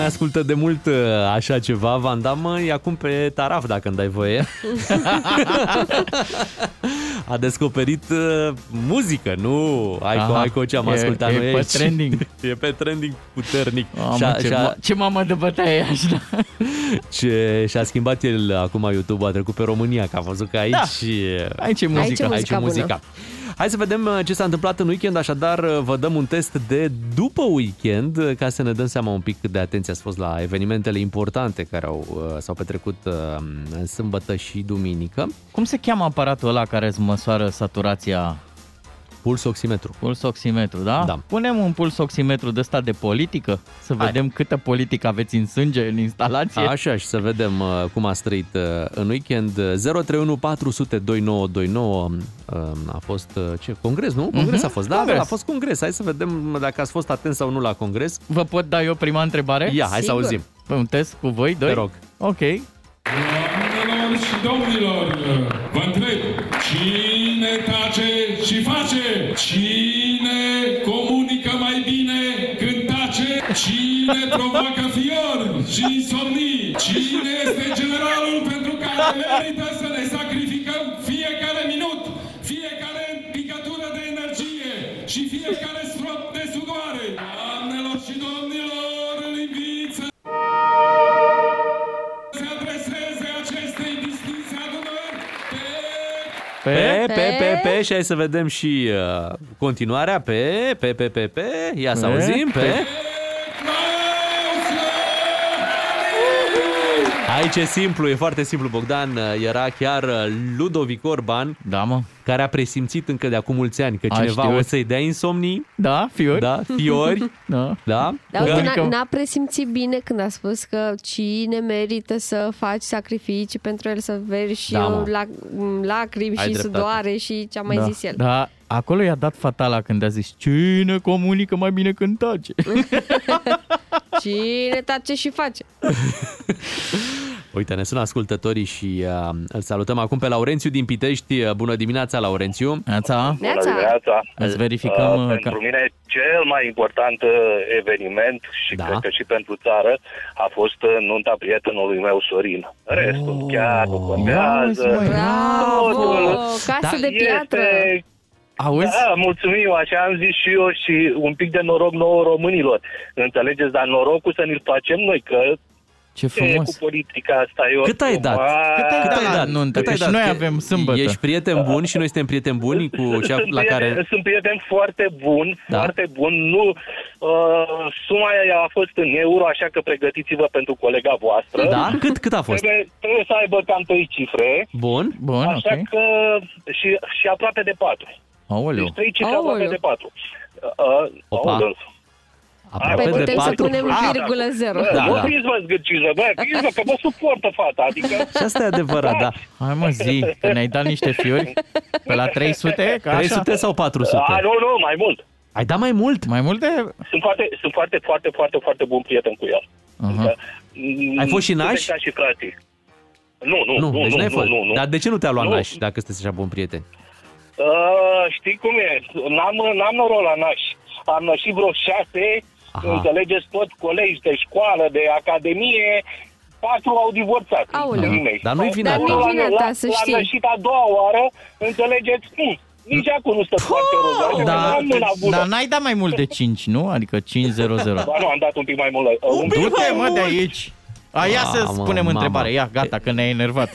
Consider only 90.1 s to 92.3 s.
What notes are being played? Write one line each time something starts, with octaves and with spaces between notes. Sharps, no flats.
A#4 D#5